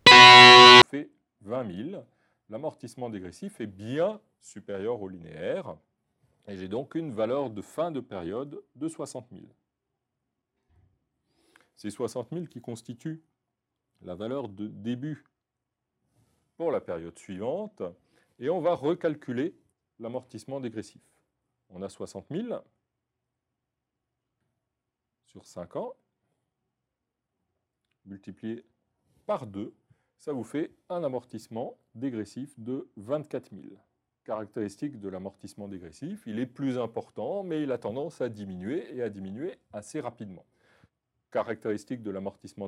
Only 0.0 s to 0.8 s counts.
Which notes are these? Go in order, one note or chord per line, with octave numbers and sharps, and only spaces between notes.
F#4 B4